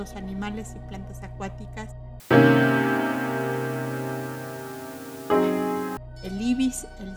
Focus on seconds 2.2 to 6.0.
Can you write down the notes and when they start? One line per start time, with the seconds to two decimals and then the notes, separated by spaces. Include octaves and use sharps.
2.31 C3 D#3 A#3 C#4
5.30 F#3 C4 D#4 G#4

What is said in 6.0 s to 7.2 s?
el ibis, el